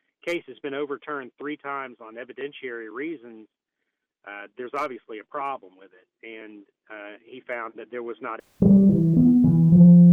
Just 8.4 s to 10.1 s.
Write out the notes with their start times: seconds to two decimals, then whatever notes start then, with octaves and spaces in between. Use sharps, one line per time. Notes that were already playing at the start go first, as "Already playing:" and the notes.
8.62 G3
8.89 E3
9.16 B3
9.44 E3
9.72 F3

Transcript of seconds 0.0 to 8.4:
case has been overturned three times on evidentiary reasons, uh, there's obviously a problem with it, and uh, he found that there was not